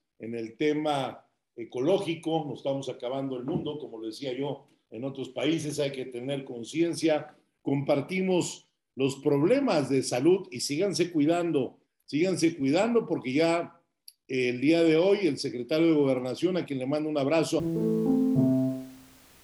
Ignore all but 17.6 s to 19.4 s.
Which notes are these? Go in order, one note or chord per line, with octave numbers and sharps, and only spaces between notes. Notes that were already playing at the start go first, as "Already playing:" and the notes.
Already playing: E3
A3
C4
C3